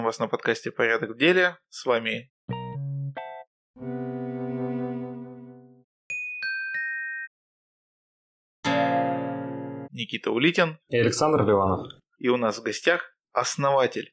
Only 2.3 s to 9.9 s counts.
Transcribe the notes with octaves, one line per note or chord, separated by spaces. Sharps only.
B1 A#4 A#5
C#3
C5 E5 F#5 A5
C3 B3
D#7
G6
A#6
A#2 C#3 F3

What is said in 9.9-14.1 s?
Никита Улитин. И Александр Ливанов. И у нас в гостях основатель